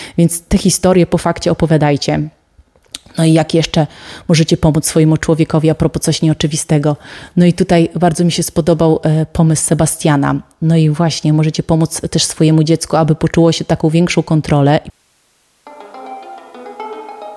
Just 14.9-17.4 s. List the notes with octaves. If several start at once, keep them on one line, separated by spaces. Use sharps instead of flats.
D4
G#3
C4
G5
F4
E3
B3
G#4
A4
D#4
G#5
D#5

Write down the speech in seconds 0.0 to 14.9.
Więc te historie po fakcie opowiadajcie. No i jak jeszcze możecie pomóc swojemu człowiekowi a propos coś nieoczywistego. No i tutaj bardzo mi się spodobał e, pomysł Sebastiana. No i właśnie możecie pomóc też swojemu dziecku, aby poczuło się taką większą kontrolę i